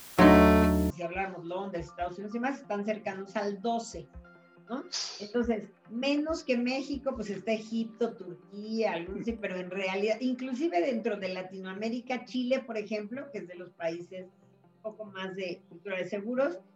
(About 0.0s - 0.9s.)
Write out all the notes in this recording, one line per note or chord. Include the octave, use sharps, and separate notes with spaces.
D#2 F#3 A3 D4 D#4 C6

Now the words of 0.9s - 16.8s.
Si hablamos Londres, Estados Unidos y más, están cercanos al 12. ¿no? Entonces, menos que México, pues está Egipto, Turquía, pero en realidad, inclusive dentro de Latinoamérica, Chile, por ejemplo, que es de los países un poco más de cultura de seguros,